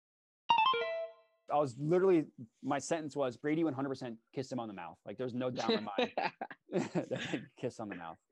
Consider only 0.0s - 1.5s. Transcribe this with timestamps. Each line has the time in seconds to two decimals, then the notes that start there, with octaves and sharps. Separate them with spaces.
0.50 A#5
0.58 A5
0.66 C6
0.74 A#4
0.81 E5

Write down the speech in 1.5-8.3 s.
I was literally my sentence was Brady 100% kissed him on the mouth. Like there's no doubt in my mind kiss on the mouth.